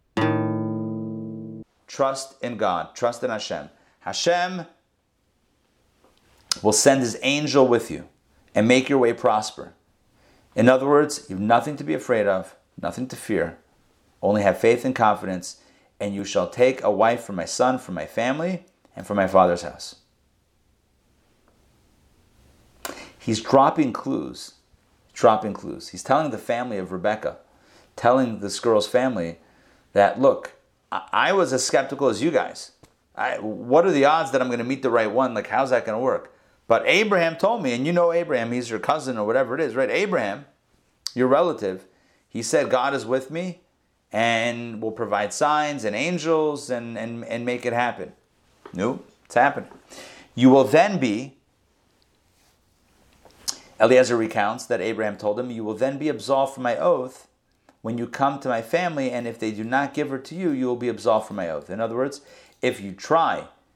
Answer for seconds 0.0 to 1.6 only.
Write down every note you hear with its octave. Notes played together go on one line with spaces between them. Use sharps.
A2 D#3